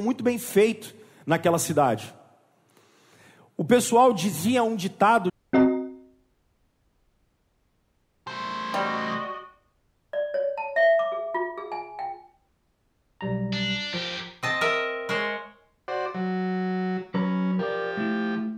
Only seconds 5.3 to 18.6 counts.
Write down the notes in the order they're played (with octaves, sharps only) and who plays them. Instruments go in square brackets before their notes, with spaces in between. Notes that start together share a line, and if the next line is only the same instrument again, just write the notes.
[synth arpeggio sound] C4 F#4 D#5 A#5
[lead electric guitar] A3 C5
[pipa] G3 [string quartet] F#4 D5 D#5
[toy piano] D5
C#5
A5
E5
D6
G#4
F4
G#4
G#5
G5
[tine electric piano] B1 G3 A#5
[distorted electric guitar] D4
[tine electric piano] F3 [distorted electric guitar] G4 A#4
[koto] C4 D#5 A5
A#4 D#5 E5
G#3 A#4 C5 C#5
[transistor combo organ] F#4 C5 D5
F#3
[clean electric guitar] F#3 B4 A#5 [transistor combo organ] C#4
[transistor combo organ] F3 G4 [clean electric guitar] A#4 D5
[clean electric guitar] A3 E4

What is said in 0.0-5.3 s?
muito bem feito naquela cidade. O pessoal dizia um ditado